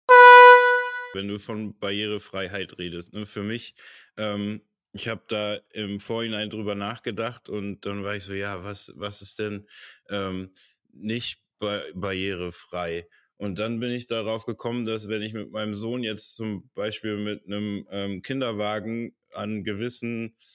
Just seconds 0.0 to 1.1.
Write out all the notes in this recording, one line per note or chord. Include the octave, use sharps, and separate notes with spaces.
B4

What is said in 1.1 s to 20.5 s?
wenn du von Barrierefreiheit redest. Ne? Für mich, ähm, ich habe da im Vorhinein drüber nachgedacht und dann war ich so, ja, was, was ist denn ähm, nicht barrierefrei? Und dann bin ich darauf gekommen, dass wenn ich mit meinem Sohn jetzt zum Beispiel mit einem ähm, Kinderwagen an gewissen